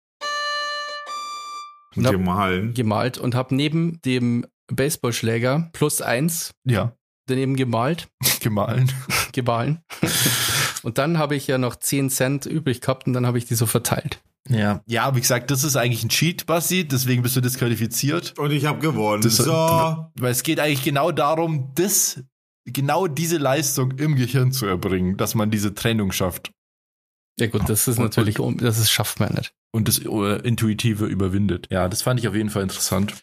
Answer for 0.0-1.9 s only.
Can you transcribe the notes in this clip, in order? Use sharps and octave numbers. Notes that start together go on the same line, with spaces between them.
D5
D6